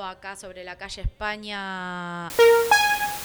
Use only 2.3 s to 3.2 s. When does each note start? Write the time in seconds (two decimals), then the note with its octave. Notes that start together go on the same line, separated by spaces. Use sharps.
2.39 A#4
2.71 G#5